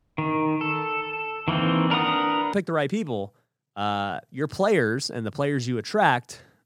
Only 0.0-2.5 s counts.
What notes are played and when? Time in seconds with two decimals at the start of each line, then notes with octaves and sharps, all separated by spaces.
0.18 D#3
0.61 A4
1.48 D#3 E3 A#3 C4
1.90 D4 A#4 B4 F#5 D#6